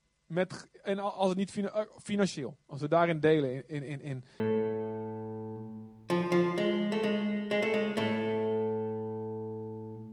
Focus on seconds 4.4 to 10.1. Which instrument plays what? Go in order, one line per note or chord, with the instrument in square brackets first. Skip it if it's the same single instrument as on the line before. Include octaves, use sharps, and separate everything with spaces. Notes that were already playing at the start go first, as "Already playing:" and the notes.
Already playing: [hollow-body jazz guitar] A2 A3
F3
F3
G#3
A3
G#3
G#3
A3
G#3
A2 A3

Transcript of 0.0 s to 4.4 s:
met, en als het niet eh, financieel, als we daarin delen in, in, in,